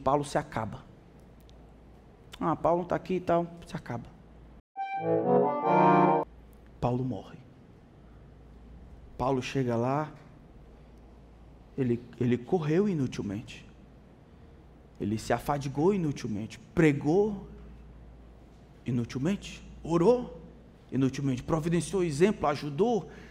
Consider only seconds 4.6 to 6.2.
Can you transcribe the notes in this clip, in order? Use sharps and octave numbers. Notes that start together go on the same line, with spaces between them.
G5
A2 E3
C#3 F#3 B3
D4
D#3 F#3 D4 F4 A#4 G5